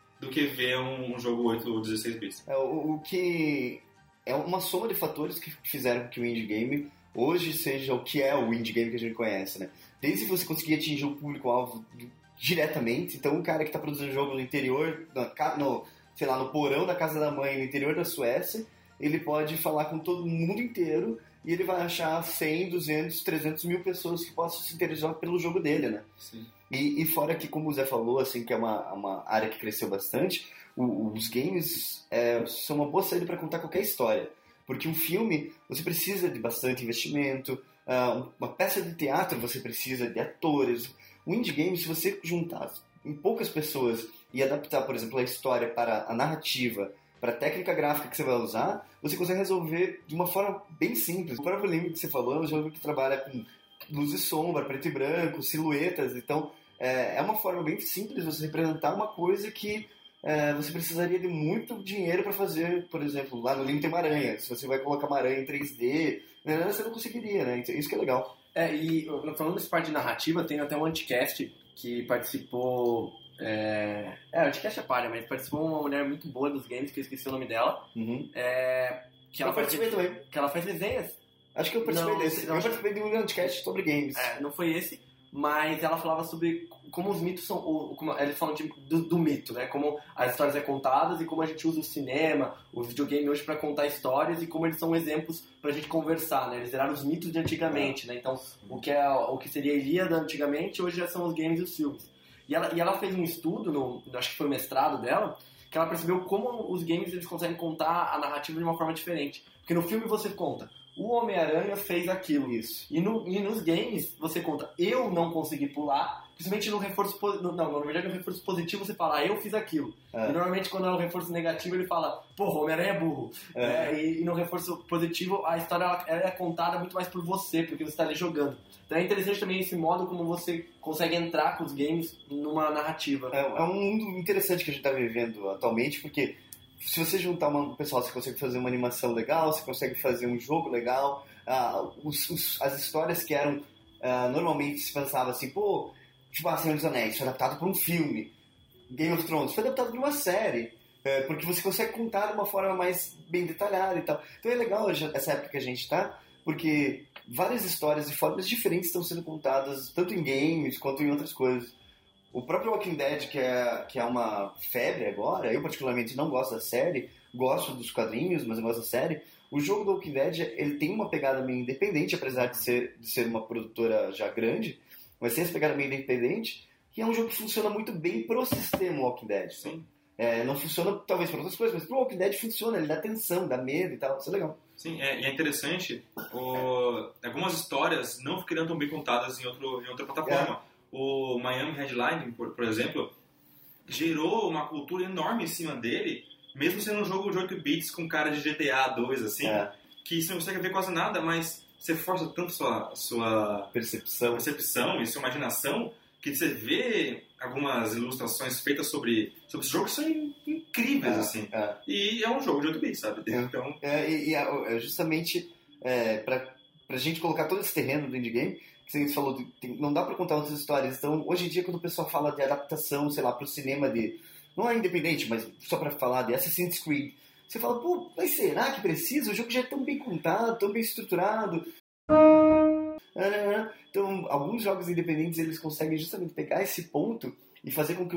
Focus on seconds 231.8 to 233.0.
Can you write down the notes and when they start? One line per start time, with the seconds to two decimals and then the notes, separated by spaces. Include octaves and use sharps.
232.10 D#4